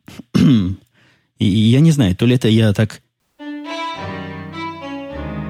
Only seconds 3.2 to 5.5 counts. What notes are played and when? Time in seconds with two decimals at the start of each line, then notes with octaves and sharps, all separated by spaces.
3.39 D4
3.67 E4
3.96 F#2 D#3 G3
4.52 E4
4.81 C#4
5.10 D2 C3 D#3 G#3 D4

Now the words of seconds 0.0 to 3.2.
и я не знаю, то ли это я так